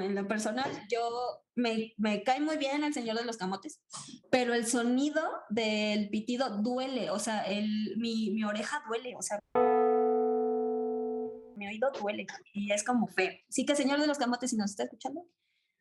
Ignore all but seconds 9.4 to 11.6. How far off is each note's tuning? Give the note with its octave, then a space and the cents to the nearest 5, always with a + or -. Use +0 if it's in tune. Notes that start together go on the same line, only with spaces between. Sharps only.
B3 +0 A4 +0 F5 +20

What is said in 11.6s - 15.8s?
mi oído duele y es como feo. Sí que señor de los camotes, si nos está escuchando,